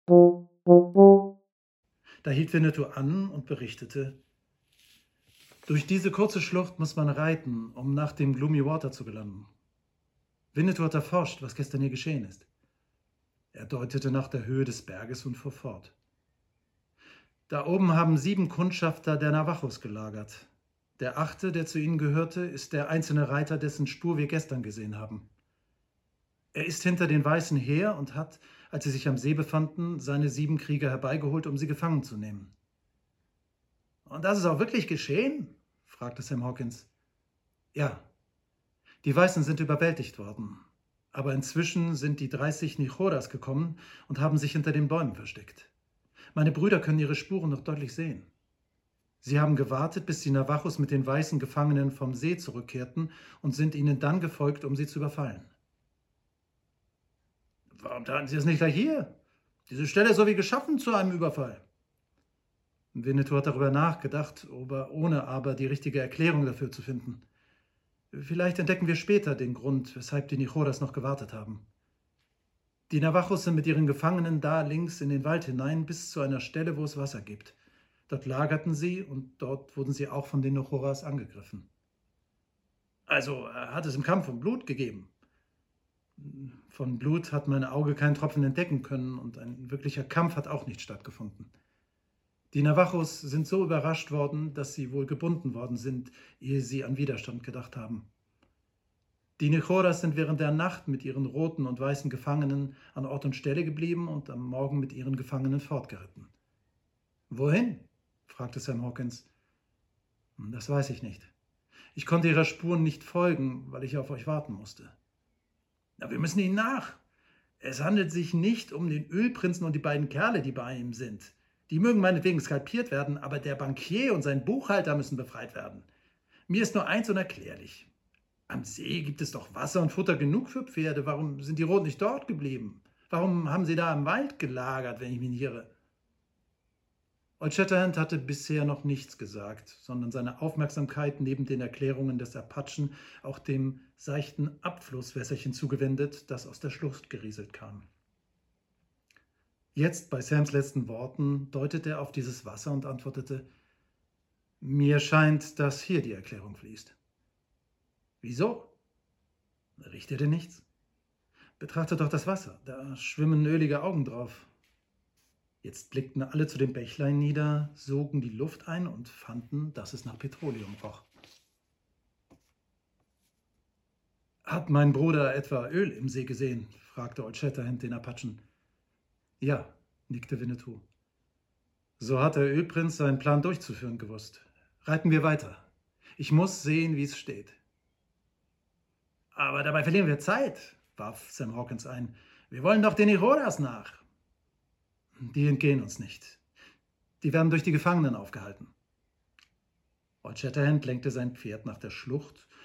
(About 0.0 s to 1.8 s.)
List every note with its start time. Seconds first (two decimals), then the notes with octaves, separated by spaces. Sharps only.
0.10 F3
0.68 F3
0.97 G3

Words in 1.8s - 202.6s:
Da hielt Winnetou an und berichtete, durch diese kurze Schlucht muss man reiten, um nach dem Gloomy Water zu gelangen. Winnetou hat erforscht, was gestern hier geschehen ist. Er deutete nach der Höhe des Berges und fuhr fort. Da oben haben sieben Kundschafter der Navajos gelagert. Der achte, der zu ihnen gehörte, ist der einzelne Reiter, dessen Spur wir gestern gesehen haben. Er ist hinter den Weißen her und hat, als sie sich am See befanden, seine sieben Krieger herbeigeholt, um sie gefangen zu nehmen. Und das ist auch wirklich geschehen? fragte Sam Hawkins. Ja. Die Weißen sind überwältigt worden. Aber inzwischen sind die 30 Nichoras gekommen und haben sich hinter den Bäumen versteckt. Meine Brüder können ihre Spuren noch deutlich sehen. Sie haben gewartet, bis die Navajos mit den weißen Gefangenen vom See zurückkehrten und sind ihnen dann gefolgt, um sie zu überfallen. Warum taten Sie es nicht gleich hier? Diese Stelle ist so wie geschaffen zu einem Überfall. Winnetou hat darüber nachgedacht, ohne aber die richtige Erklärung dafür zu finden. Vielleicht entdecken wir später den Grund, weshalb die Nichoras noch gewartet haben. Die Navajos sind mit ihren Gefangenen da links in den Wald hinein bis zu einer Stelle, wo es Wasser gibt. Dort lagerten sie und dort wurden sie auch von den Nochoras angegriffen. Also hat es im Kampf um Blut gegeben. Von Blut hat mein Auge keinen Tropfen entdecken können und ein wirklicher Kampf hat auch nicht stattgefunden. Die Navajos sind so überrascht worden, dass sie wohl gebunden worden sind, ehe sie an Widerstand gedacht haben. Die Nichoras sind während der Nacht mit ihren roten und weißen Gefangenen an Ort und Stelle geblieben und am Morgen mit ihren Gefangenen fortgeritten. Wohin? Fragte Sam Hawkins. Hm, das weiß ich nicht. Ich konnte ihrer Spuren nicht folgen, weil ich auf euch warten musste. Na, wir müssen ihnen nach. Es handelt sich nicht um den Ölprinzen und die beiden Kerle, die bei ihm sind. Die mögen meinetwegen skalpiert werden, aber der Bankier und sein Buchhalter müssen befreit werden. Mir ist nur eins unerklärlich. Am See gibt es doch Wasser und Futter genug für Pferde. Warum sind die Roten nicht dort geblieben? Warum haben sie da im Wald gelagert, wenn ich mich irre? Old Shatterhand hatte bisher noch nichts gesagt, sondern seine Aufmerksamkeit neben den Erklärungen des Apachen auch dem seichten Abflusswässerchen zugewendet, das aus der Schlucht gerieselt kam. Jetzt, bei Sams letzten Worten, deutete er auf dieses Wasser und antwortete, mir scheint, dass hier die Erklärung fließt. Wieso? Riecht ihr denn nichts? Betrachtet doch das Wasser, da schwimmen ölige Augen drauf. Jetzt blickten alle zu dem Bächlein nieder, sogen die Luft ein und fanden, dass es nach Petroleum roch. Hat mein Bruder etwa Öl im See gesehen? fragte Old Shatterhand den Apachen. Ja, nickte Winnetou. So hat der Ölprinz seinen Plan durchzuführen gewusst. Reiten wir weiter. Ich muss sehen, wie es steht. Aber dabei verlieren wir Zeit, warf Sam Hawkins ein. Wir wollen doch den Irodas nach. Die entgehen uns nicht. Die werden durch die Gefangenen aufgehalten. Old Shatterhand lenkte sein Pferd nach der Schlucht